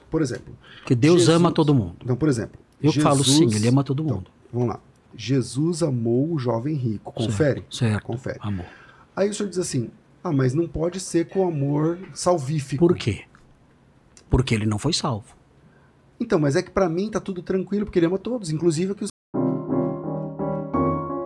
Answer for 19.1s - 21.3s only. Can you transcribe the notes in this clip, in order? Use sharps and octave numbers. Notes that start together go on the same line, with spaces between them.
C3 D#3 G3 C#4 F4
C3 D#3 G3 C#4 F4
D#3 G3 C#4
D#3 G3 C#4
F2 D#3 A#3 C#4 F4 C#6
C#4 F4